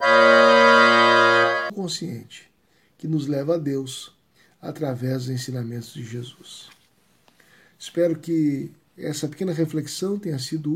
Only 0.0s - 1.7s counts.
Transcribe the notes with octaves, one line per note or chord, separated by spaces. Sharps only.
A#2 C#5 D#5 F5 B5 G6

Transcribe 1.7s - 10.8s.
consciente que nos leva a Deus através dos ensinamentos de Jesus. Espero que essa pequena reflexão tenha sido